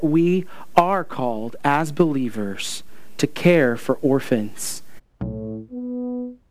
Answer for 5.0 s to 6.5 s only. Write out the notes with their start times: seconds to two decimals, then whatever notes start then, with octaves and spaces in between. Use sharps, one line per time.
5.21 B1 A2
5.72 B3